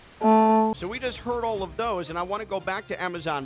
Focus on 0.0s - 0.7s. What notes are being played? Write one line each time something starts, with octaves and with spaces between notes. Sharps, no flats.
A3